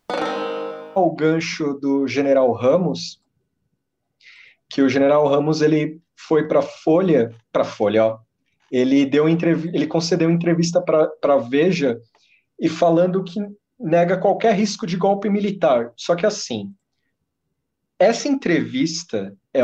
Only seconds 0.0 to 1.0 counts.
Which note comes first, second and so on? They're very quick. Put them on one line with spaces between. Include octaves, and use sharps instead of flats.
B3 F#3 D#3 C4 G#3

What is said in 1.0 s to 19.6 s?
o gancho do General Ramos, que o General Ramos, ele foi para Folha, para Folha, ó, ele deu ele concedeu entrevista para Veja e falando que nega qualquer risco de golpe militar. Só que assim, essa entrevista é